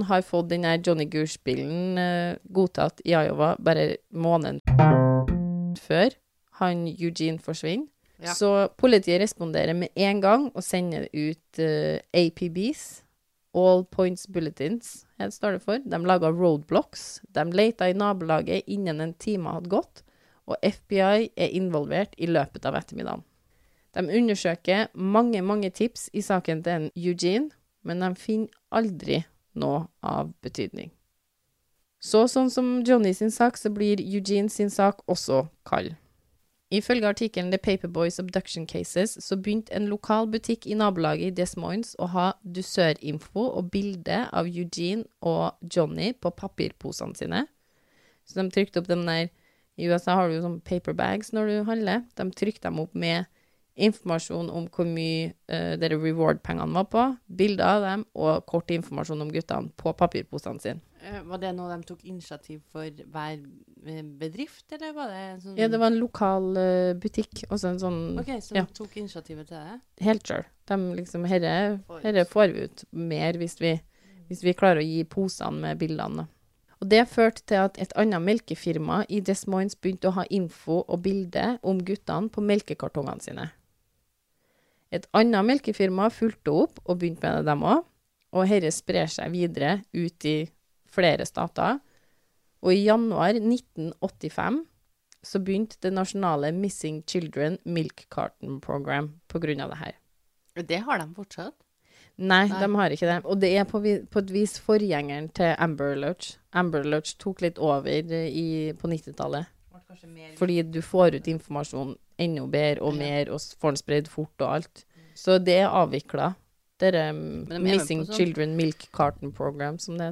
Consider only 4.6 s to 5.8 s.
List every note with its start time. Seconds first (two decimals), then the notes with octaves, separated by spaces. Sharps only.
4.67 C3
4.79 D#3
4.90 C3
5.28 F3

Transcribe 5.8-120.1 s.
før han Eugene forsvinner. Ja. Så politiet responderer med en gang og sender ut uh, APBs, All Points Bulletins, her står det for. De laga roadblocks. De leita i nabolaget innen en time hadde gått, og FBI er involvert i løpet av ettermiddagen. De undersøker mange, mange tips i saken til en Eugene, men de finner aldri noe av betydning. Så sånn som Johnny sin sak, så blir Eugene sin sak også kald. Ifølge artikkelen The Paperboys Abduction Cases så begynte en lokal butikk i nabolaget i Des Moines å ha dusørinfo og bilde av Eugene og Johnny på papirposene sine. Så de trykte opp dem der I USA har du jo sånn paperbags når du handler. De trykte dem opp med informasjon om hvor mye uh, reward-pengene var på, bilder av dem og kort informasjon om guttene på papirposene sine. Eh, Var det noe de tok initiativ for hver eh, bedrift, eller var det en sånn Ja, det var en lokal uh, butikk, også en sånn OK, så ja. de tok initiativet til det? Helt sure. De liksom Herre, Får herre får vi ut mer hvis vi, hvis vi klarer å gi posene med bildene. da. Og det førte til at et annet melkefirma i Des Moines begynte å ha info og bilde om guttene på melkekartongene sine. Et annet melkefirma fulgte opp og begynte med det, dem òg, og dette sprer seg videre ut i flere stater. Og i januar 1985 så begynte det nasjonale Missing Children Milk Carton Program av det her. Det har de fortsatt. Nei, Nei. de har ikke det. Og det er på, vi- på et vis forgjengeren til Amber Lurch. Amber Lurch tok litt over i, på 90-tallet. Mer Fordi du får ut informasjon enda bedre og mer, og får den spredd fort og alt. Så det er avvikla. Det er um, Missing. Children Milk Carton Program, som det